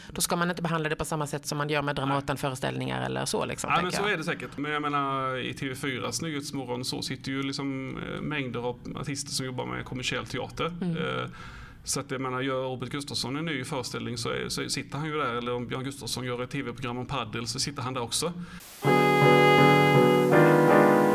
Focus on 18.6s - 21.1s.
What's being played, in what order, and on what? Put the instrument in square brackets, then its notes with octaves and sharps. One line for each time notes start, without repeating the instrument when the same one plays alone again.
[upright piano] D3 F#3 B3 [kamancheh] G#4
[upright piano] D3 F#3 B3
D3 F#3 B3
D3 F#3 B3
[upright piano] D#3 G#3 D4 F4 [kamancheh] B3
[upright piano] D#3 G#3 D4 F4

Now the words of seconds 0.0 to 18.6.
då ska man inte behandla det på samma sätt som man gör med Dramaten-föreställningar eller så liksom. Ja men så är det säkert. Men jag menar i TV4s Nyhetsmorgon så sitter ju liksom eh, mängder av artister som jobbar med kommersiell teater. Mm. Eh, så att jag menar, gör Robert Gustafsson en ny föreställning så, är, så sitter han ju där. Eller om Björn Gustafsson gör ett tv-program om paddel så sitter han där också.